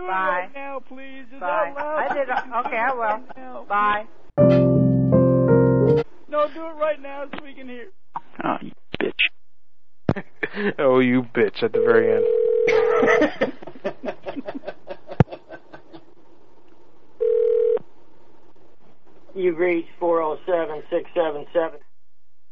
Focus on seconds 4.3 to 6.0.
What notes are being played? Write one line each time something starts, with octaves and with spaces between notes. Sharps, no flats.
C2 C3 F3 D5
C2 C3 F3
C2 C3 F3 C5
C2 C3 F3 A#4
G#4
D3 A#4